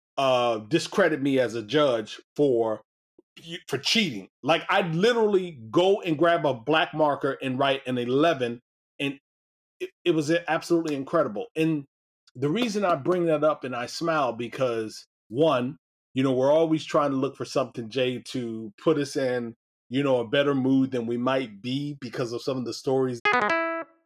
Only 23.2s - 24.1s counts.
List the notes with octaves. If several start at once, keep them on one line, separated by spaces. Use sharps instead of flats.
G#4
B3
G#3
E4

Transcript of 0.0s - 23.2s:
uh, discredit me as a judge for for cheating. Like I'd literally go and grab a black marker and write an eleven, and it, it was absolutely incredible. And the reason I bring that up and I smile because one, you know, we're always trying to look for something, Jay, to put us in you know, a better mood than we might be because of some of the stories